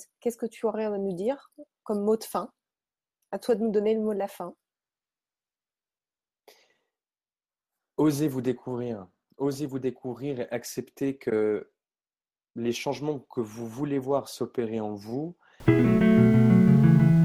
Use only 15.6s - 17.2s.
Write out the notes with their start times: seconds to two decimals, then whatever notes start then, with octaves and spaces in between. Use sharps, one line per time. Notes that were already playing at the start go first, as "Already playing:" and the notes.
15.68 B2 E4 G#4
15.79 B3
15.84 F#3 A3
16.01 F#3 A3
16.18 B2
16.34 B2
16.50 F#3
16.67 C#3
16.84 E3
17.00 E3